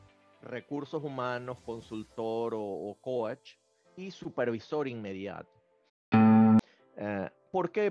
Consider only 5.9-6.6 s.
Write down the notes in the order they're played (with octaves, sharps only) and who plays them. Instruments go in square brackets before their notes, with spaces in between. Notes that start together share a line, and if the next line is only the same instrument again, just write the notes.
[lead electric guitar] A2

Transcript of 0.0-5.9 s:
recursos humanos, consultor o, coach y supervisor inmediato.